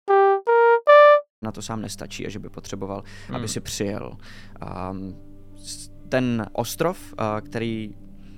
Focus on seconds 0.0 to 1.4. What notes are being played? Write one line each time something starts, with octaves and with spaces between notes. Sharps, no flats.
G4
A#4
D5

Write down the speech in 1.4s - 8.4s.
na to sám nestačí a že by potřeboval, Hmm. aby si přijel. Um, ten ostrov, který